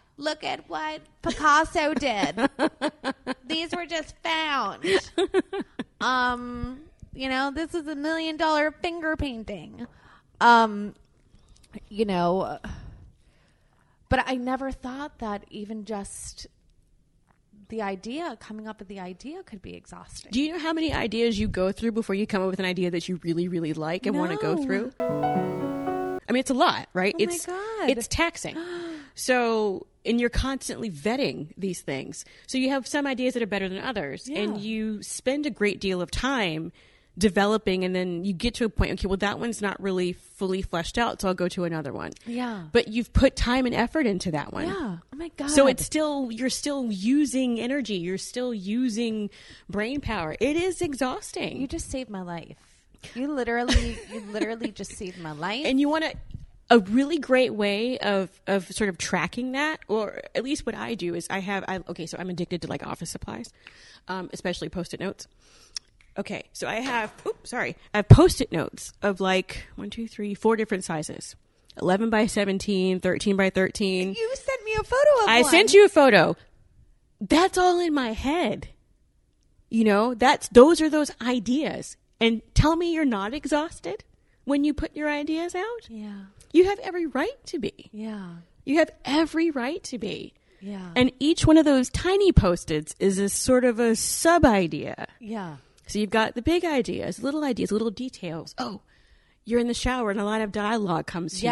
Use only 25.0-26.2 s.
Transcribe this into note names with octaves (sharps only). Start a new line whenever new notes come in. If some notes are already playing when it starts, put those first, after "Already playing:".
Already playing: B3 E5
D3
F#5
F#3
C#4
F#4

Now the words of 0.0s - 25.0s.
Look at what Picasso did. These were just found. Um, you know, this is a million dollar finger painting. Um, you know, but I never thought that even just the idea coming up with the idea could be exhausting. Do you know how many ideas you go through before you come up with an idea that you really, really like and want to go through?